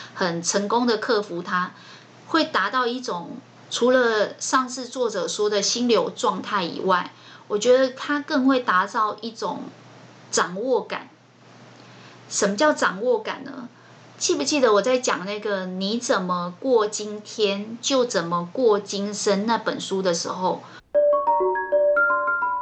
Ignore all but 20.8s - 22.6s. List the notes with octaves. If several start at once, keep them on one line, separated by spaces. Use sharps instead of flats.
D5
C#6
A#5
F#4
G#6
D5
F6
C6
F6
B5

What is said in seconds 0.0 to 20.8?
很成功的克服它，会达到一种。除了上次作者说的心流状态以外，我觉得他更会打造一种掌握感。什么叫掌握感呢？记不记得我在讲那个“你怎么过今天，就怎么过今生”那本书的时候，